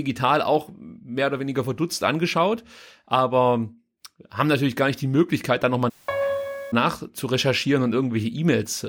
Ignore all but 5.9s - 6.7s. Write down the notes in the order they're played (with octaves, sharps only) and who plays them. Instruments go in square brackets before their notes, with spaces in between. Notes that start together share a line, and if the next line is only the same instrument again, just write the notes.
[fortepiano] C#5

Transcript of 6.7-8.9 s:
nachzurecherchieren und irgendwelche E-Mails